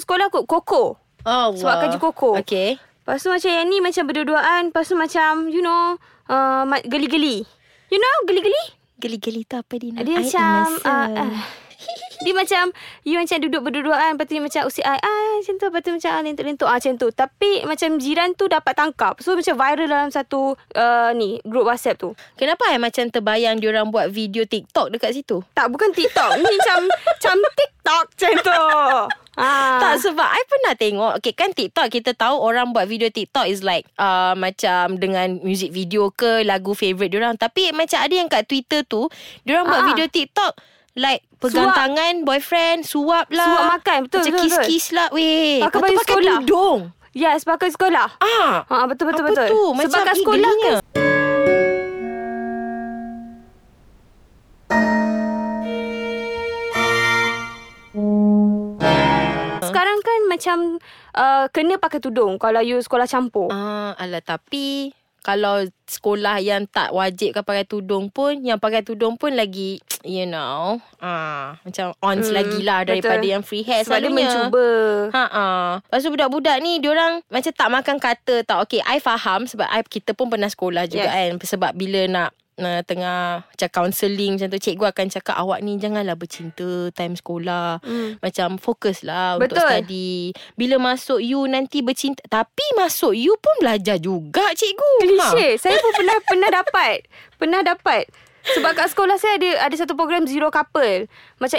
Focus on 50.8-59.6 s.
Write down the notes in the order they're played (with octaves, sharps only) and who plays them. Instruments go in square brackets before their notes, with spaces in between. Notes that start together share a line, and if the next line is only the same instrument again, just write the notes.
[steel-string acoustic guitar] D3 B4 [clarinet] C#5
[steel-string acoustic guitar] F#4
[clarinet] A#3
[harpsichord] A3 C#4 D#4 [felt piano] E5 A#5 A#6
[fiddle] A#4
[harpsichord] A#2 E5 A#5 [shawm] A#4 [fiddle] C6 D6
[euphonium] G#3
[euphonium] C#2 [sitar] D#3 E3 G#3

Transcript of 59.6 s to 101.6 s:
sekarang kan macam uh, kena pakai tudung kalau you sekolah campur. Ah, alah tapi kalau sekolah yang tak wajib kan pakai tudung pun yang pakai tudung pun lagi you know ah macam ons Hmm, lagi lah daripada betul. yang free hair Sebab dia selalunya. mencuba. Ha ah. Lepas tu budak-budak ni diorang macam tak makan kata tau. Okay, I faham sebab I kita pun pernah sekolah juga Yes. kan. Sebab bila nak uh, tengah macam counselling macam tu cikgu akan cakap awak ni janganlah bercinta time sekolah. Hmm. Macam fokus lah untuk study. Bila masuk you nanti bercinta. Tapi masuk you pun belajar juga cikgu. Klise. Saya pun pernah pernah dapat. Pernah dapat. Sebab kat sekolah saya ada ada satu program zero couple. Macam